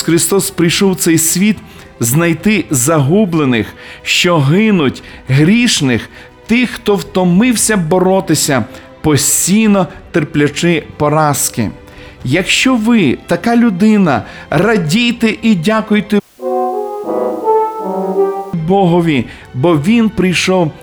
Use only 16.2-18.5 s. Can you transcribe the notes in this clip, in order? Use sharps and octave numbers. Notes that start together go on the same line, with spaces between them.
B3 F#4 C5
G#4
D#2 G#2 D#4 E4 F#4 B4
A4
F#3 G3 D#4
G4